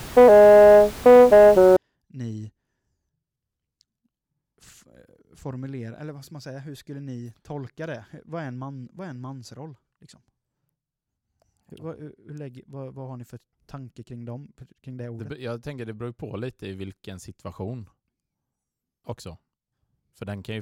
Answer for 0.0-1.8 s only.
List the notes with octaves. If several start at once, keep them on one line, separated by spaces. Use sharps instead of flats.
B3
G#3
B3
G#3
F#3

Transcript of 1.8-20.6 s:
ni formulera, eller vad ska man säga, hur skulle ni tolka det? Vad är en, man, vad är en mansroll? Liksom? Hur, vad, hur, lägger, vad, vad har ni för tanke kring, dem, kring det Det, ordet? jag tänker det beror på lite i vilken situation också. För den kan ju